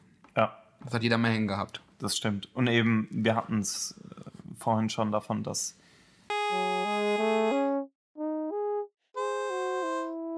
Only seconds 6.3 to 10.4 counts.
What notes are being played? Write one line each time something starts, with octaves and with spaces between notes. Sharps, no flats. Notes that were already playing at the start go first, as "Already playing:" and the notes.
Already playing: G#4
F#3
G#3
A3
C#4
D#4
G#4
G#4 C5
F#4
E4